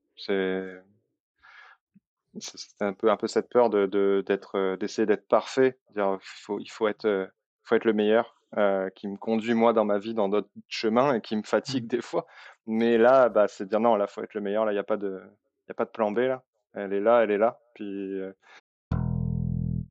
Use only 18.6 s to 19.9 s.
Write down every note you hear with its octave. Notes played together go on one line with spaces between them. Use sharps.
E1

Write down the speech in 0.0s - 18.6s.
C'est c'était un peu un peu cette peur de d'être d'essayer d'être parfait, dire faut il faut être faut être le meilleur. euh, qui me conduit moi dans ma vie dans d'autres chemins et qui me fatigue des fois mais là bah c'est dire non là faut être le meilleur là il y a pas de y a pas de plan B là elle est là elle est là puis euh,